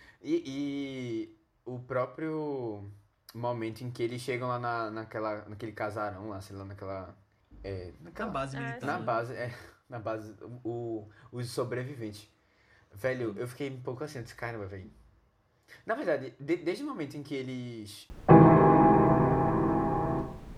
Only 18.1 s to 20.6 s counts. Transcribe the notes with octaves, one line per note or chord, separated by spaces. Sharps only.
D2 G#2 C3 D#3 E3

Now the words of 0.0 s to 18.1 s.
E, e o próprio momento em que eles chegam lá na, naquela, naquele casarão lá, sei lá, naquela. É, Na naquela base Ah, militar. na base, é, na base, o, os sobreviventes. Velho, eu fiquei um pouco assim, disse, caramba, velho. Na verdade, de- desde o momento em que eles.